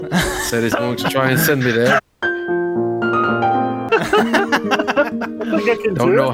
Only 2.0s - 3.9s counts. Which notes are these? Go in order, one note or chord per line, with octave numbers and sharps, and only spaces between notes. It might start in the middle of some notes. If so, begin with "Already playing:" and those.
F4 G6
F3
A#2
A#2 F6
D#6
A#2 F6
G5
C4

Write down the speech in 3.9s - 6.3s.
I think I can Don't do know it.